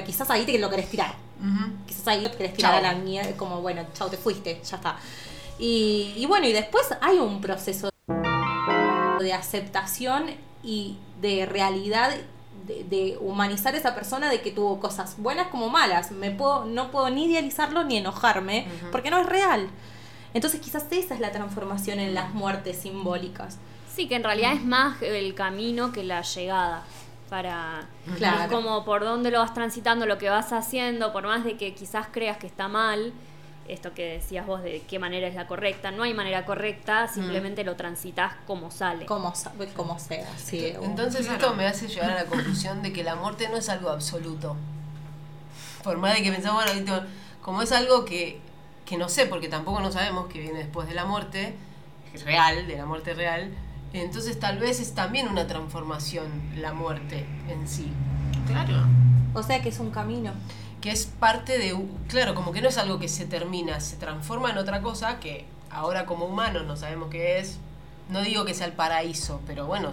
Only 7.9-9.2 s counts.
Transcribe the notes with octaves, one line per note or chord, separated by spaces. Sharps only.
C2 E3
A#5 D6 F6
C6 E6
F3 G#3 D#4 F5 B5
F#4 C5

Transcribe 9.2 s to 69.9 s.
de aceptación y de realidad, de, de humanizar a esa persona de que tuvo cosas buenas como malas. Me puedo, no puedo ni idealizarlo ni enojarme, porque no es real. Entonces quizás esa es la transformación en las muertes simbólicas. Sí, que en realidad es más el camino que la llegada. Para Claro. es como por dónde lo vas transitando, lo que vas haciendo, por más de que quizás creas que está mal, esto que decías vos de qué manera es la correcta, no hay manera correcta, simplemente lo transitas como sale. Como, como sea, sí. Entonces esto me hace llegar a la conclusión de que la muerte no es algo absoluto. Por más de que pensamos, bueno, como es algo que, que no sé, porque tampoco no sabemos que viene después de la muerte, es real, de la muerte real, entonces tal vez es también una transformación la muerte en sí. Claro. o sea que es un camino. Que es parte de, un- claro, como que no es algo que se termina, se transforma en otra cosa que ahora como humanos no sabemos qué es. No digo que sea el paraíso, pero bueno,